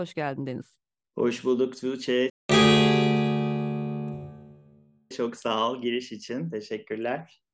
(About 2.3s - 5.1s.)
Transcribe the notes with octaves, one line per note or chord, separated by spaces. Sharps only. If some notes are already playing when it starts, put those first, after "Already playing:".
D2 G4 G#4